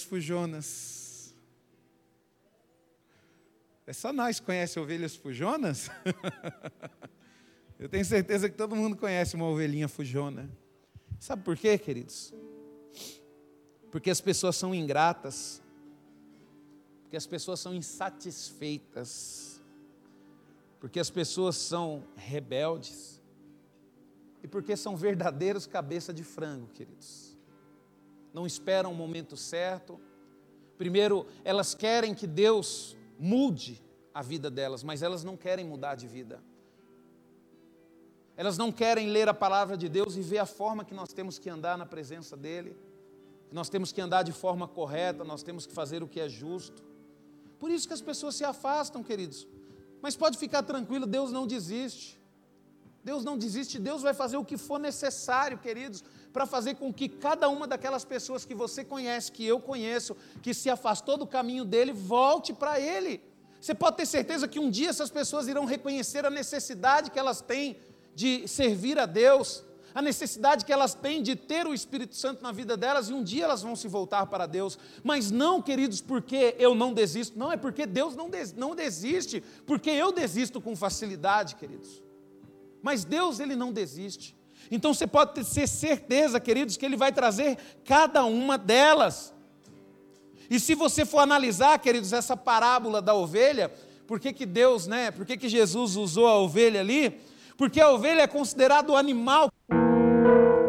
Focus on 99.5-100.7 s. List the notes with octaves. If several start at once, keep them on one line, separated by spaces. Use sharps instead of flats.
E2 A#3
E4 A#4 B4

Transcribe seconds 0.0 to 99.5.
fujonas? É só nós que conhece ovelhas fujonas? Eu tenho certeza que todo mundo conhece uma ovelhinha fujona. Sabe por quê, queridos? Porque as pessoas são ingratas, porque as pessoas são insatisfeitas, porque as pessoas são rebeldes e porque são verdadeiros cabeça de frango, queridos. Não esperam o momento certo. Primeiro, elas querem que Deus mude a vida delas, mas elas não querem mudar de vida. Elas não querem ler a palavra de Deus e ver a forma que nós temos que andar na presença dEle. Nós temos que andar de forma correta, nós temos que fazer o que é justo. Por isso que as pessoas se afastam, queridos. Mas pode ficar tranquilo, Deus não desiste. Deus não desiste, Deus vai fazer o que for necessário, queridos, para fazer com que cada uma daquelas pessoas que você conhece, que eu conheço, que se afastou do caminho dele, volte para ele. Você pode ter certeza que um dia essas pessoas irão reconhecer a necessidade que elas têm de servir a Deus, a necessidade que elas têm de ter o Espírito Santo na vida delas e um dia elas vão se voltar para Deus. Mas não, queridos, porque eu não desisto, não, é porque Deus não, des, não desiste, porque eu desisto com facilidade, queridos. Mas Deus, Ele não desiste. Então você pode ter certeza, queridos, que Ele vai trazer cada uma delas. E se você for analisar, queridos, essa parábola da ovelha, por que, que Deus, né, por que, que Jesus usou a ovelha ali? Porque a ovelha é considerado o animal,